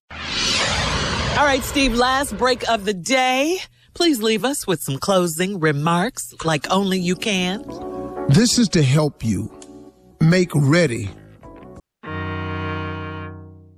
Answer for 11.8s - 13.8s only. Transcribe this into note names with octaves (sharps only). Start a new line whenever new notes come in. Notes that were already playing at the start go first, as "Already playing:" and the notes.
F#2 D#3